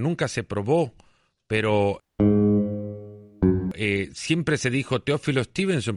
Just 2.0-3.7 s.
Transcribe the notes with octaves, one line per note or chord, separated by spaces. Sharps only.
G#2
F#2